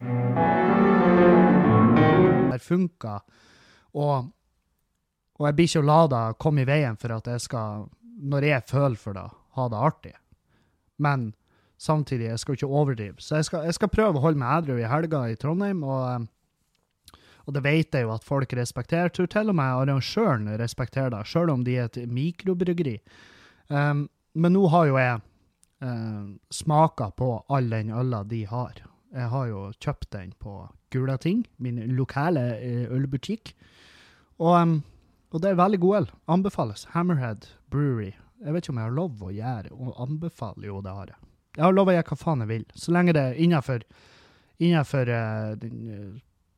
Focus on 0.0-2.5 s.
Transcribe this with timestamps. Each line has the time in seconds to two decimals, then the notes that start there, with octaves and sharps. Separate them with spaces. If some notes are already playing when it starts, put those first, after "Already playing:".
Already playing: B2 G3 C4
0.36 E3 F#3 A#3 D4 F#4 A4
0.68 G3
1.01 F3
1.17 F3
1.33 E3
1.48 D3
1.64 D2 A2 C3 F3
1.81 A#2
1.96 D#3
2.13 F#3